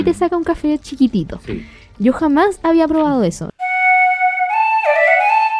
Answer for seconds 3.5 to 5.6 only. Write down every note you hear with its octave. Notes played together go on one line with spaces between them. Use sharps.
F#5
G#5
A5
D5
E5
F#5
G#5
A5